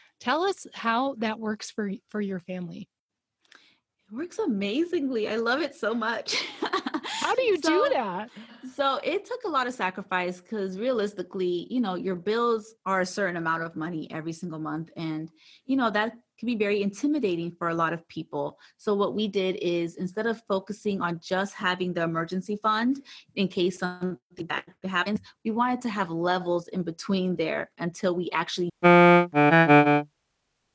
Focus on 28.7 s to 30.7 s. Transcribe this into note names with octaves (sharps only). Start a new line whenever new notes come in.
F3
D3
E3
D3
D3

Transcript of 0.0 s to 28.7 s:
Tell us how that works for, for your family. It works amazingly. I love it so much. How do you so, do that? So it took a lot of sacrifice because realistically, you know, your bills are a certain amount of money every single month. And, you know, that can be very intimidating for a lot of people. So what we did is instead of focusing on just having the emergency fund in case something bad happens, we wanted to have levels in between there until we actually